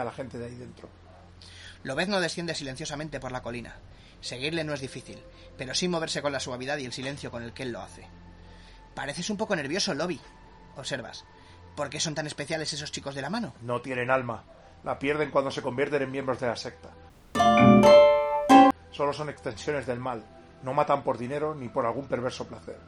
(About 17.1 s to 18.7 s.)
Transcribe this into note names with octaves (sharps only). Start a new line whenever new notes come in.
F1 F4 D5
C#2 B2 D7
A4 D5 C6
C#4 G4 C5 C#5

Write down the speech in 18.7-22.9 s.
Solo son extensiones del mal. No matan por dinero ni por algún perverso placer.